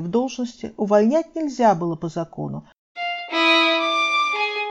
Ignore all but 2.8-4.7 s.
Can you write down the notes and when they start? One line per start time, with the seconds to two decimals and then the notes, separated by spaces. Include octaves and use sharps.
2.97 F5
3.30 E4 D#6
3.80 D6
4.33 G#4 G#5